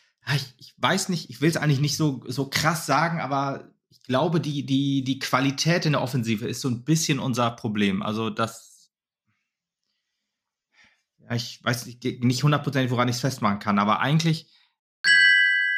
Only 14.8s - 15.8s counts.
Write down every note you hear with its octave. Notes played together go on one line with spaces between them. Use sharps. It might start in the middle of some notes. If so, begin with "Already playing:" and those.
G6 G#6 B6 F#7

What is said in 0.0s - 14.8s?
ich, ich weiß nicht, ich will es eigentlich nicht so, so krass sagen, aber ich glaube, die, die, die Qualität in der Offensive ist so ein bisschen unser Problem. Also das, ja, ich weiß nicht, nicht hundertprozentig, woran ich es festmachen kann, aber eigentlich,